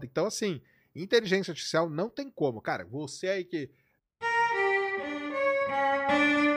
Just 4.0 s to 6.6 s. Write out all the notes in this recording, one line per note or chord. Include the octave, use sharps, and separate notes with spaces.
A#4
G4
D4
C#5
C#4
D4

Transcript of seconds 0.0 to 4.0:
Então, assim, inteligência artificial não tem como. Cara, você aí que.